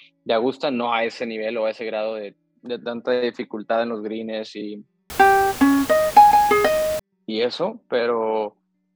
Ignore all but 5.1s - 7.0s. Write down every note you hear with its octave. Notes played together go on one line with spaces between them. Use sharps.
G4
C#4
D#5
G#5
G#5
G#4
D#5